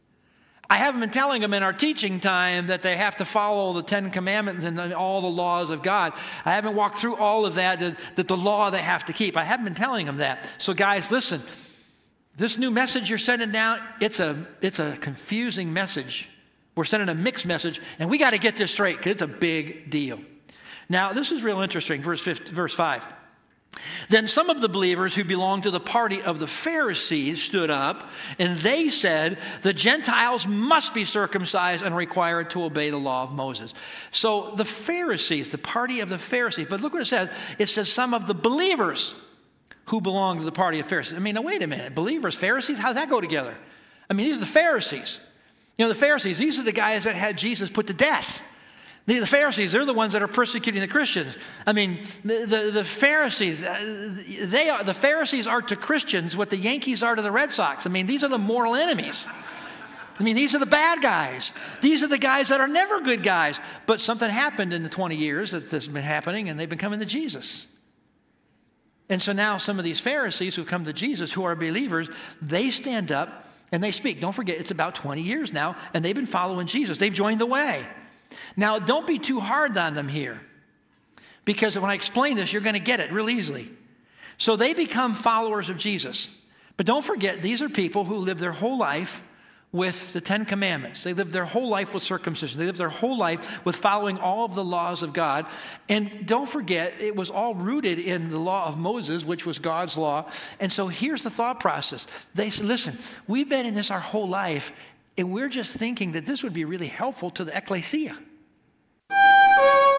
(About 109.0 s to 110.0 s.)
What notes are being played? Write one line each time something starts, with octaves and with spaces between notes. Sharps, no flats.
G5
C#5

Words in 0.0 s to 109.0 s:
I haven't been telling them in our teaching time that they have to follow the Ten Commandments and all the laws of God. I haven't walked through all of that, that, that the law they have to keep. I haven't been telling them that. So, guys, listen. This new message you're sending down, it's a, it's a confusing message. We're sending a mixed message, and we got to get this straight because it's a big deal. Now, this is real interesting, verse, 50, verse 5. Then some of the believers who belonged to the party of the Pharisees stood up, and they said, The Gentiles must be circumcised and required to obey the law of Moses. So the Pharisees, the party of the Pharisees, but look what it says it says, Some of the believers who belonged to the party of Pharisees. I mean, now wait a minute. Believers, Pharisees, how does that go together? I mean, these are the Pharisees. You know, the Pharisees, these are the guys that had Jesus put to death. The, the Pharisees, they're the ones that are persecuting the Christians. I mean, the, the, the, Pharisees, uh, they are, the Pharisees are to Christians what the Yankees are to the Red Sox. I mean, these are the moral enemies. I mean, these are the bad guys. These are the guys that are never good guys. But something happened in the 20 years that this has been happening, and they've been coming to Jesus. And so now some of these Pharisees who've come to Jesus, who are believers, they stand up and they speak. Don't forget, it's about 20 years now, and they've been following Jesus. They've joined the way. Now, don't be too hard on them here, because when I explain this, you're going to get it real easily. So they become followers of Jesus. But don't forget, these are people who live their whole life with the Ten Commandments. They lived their whole life with circumcision. They lived their whole life with following all of the laws of God. And don't forget, it was all rooted in the law of Moses, which was God's law. And so here's the thought process. They said, listen, we've been in this our whole life, and we're just thinking that this would be really helpful to the ecclesia.